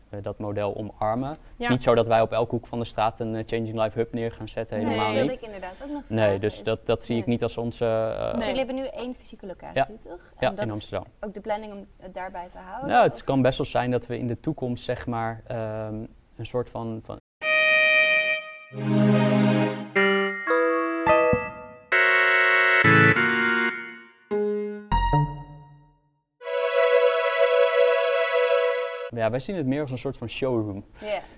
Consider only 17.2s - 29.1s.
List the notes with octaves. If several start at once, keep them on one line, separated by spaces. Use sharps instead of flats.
D#5 D7
C3 G#3 D#4
G3 F6 A#6 C7
E4 B4 C#6 D#6 F6 G#6
D#5 A5 D6 B6 E7
F#4 A#4 C5 C#5 E5
A2 C#3 E3 A4 B4
A#3 F4 F#4
G#3
F1 A#5
D3
B4 C#5 E5